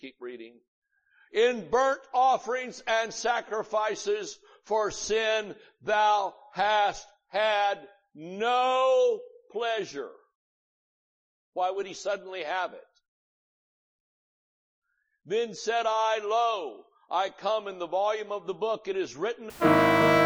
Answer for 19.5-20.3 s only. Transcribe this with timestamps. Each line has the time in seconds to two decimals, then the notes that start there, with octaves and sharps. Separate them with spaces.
19.62 G#1 G#2 D#3 A#3 D#4 E4
20.01 D#3 A#3 D#4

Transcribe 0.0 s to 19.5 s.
Keep reading. In burnt offerings and sacrifices for sin thou hast had no pleasure. Why would he suddenly have it? Then said I, lo, I come in the volume of the book, it is written